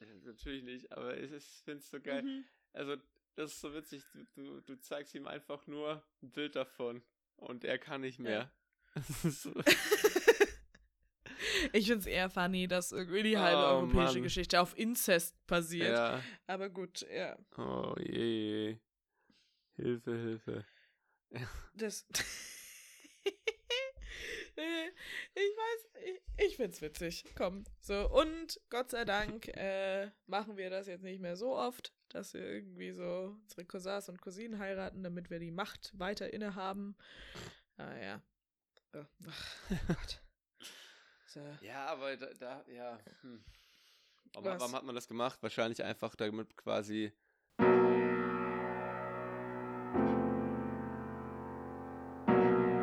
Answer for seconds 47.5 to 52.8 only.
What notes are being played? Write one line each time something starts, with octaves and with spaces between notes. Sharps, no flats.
B1 B2 F#3 A#3
E2 C3 F3 A3 C4
C2 B2 F#3 A#3